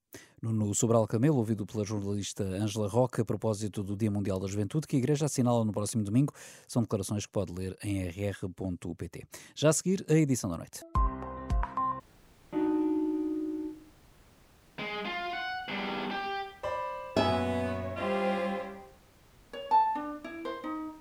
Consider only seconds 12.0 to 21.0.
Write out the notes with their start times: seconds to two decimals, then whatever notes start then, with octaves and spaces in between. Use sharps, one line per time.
12.53 D4 D#4 F#4
14.79 G#3
15.05 F4
15.33 F#5
15.68 E2 G3
16.11 G4
16.63 C5 D5 B5
17.16 F#2 A#2 B3 C#5 E5 G#5
17.96 G3 C#4 E4 F4 G4 C5 D#5
19.53 C#5
19.71 A5
19.95 D4
20.24 E4
20.45 C5
20.64 D#4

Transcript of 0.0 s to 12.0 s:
Nuno Sobral Camelo, ouvido pela jornalista Ângela Roca a propósito do Dia Mundial da Juventude, que a Igreja assinala no próximo domingo. São declarações que pode ler em rr.pt. Já a seguir, a edição da noite.